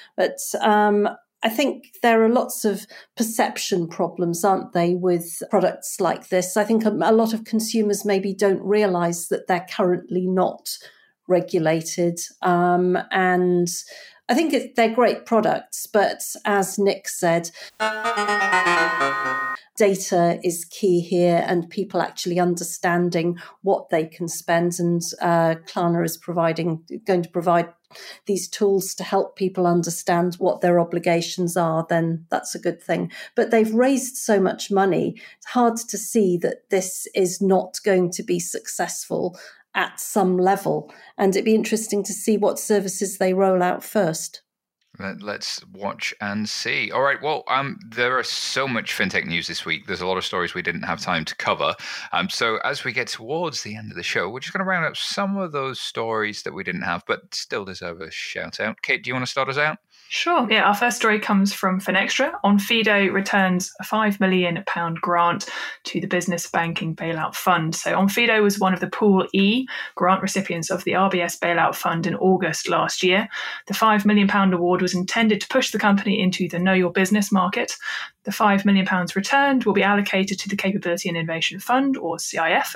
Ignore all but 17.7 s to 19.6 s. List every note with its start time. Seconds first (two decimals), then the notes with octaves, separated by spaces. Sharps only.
17.80 A3 F#6
18.04 A#3 D#6
18.17 G#3
18.28 G#3 A#6
18.40 G3
18.52 F#3 C6
18.65 F3
18.76 E3 F#6
19.00 C#3 D#6
19.25 C3 A#6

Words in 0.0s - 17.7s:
But um, I think there are lots of perception problems, aren't they, with products like this? I think a, lot of consumers maybe don't realize that they're currently not regulated. Um, and I think it, they're great products, but as Nick said,